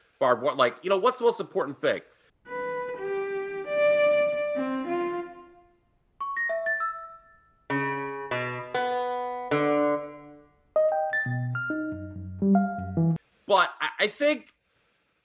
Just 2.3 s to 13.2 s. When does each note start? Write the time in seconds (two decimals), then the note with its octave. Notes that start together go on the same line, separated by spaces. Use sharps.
2.48 B4
2.98 G4
3.69 D5
4.56 C4
4.88 F4
6.21 C#6
6.37 A#6
6.49 E5
6.66 A6
6.80 E6
7.70 C#3
8.31 B2
8.74 B3
9.51 D3
10.76 D#5
10.92 G5
11.13 A6
11.26 B2
11.55 F6
11.70 D#4
11.92 F#2
12.16 F#2
12.42 G3
12.55 F5
12.79 F#2
12.97 E3